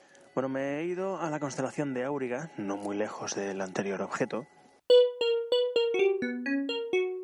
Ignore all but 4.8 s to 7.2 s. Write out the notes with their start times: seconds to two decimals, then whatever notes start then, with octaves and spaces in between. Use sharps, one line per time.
4.90 B4
5.21 A#4
5.52 B4
5.76 A#4
5.94 F#4
5.99 G4
6.22 B3
6.46 C#4
6.69 A#4
6.93 F#4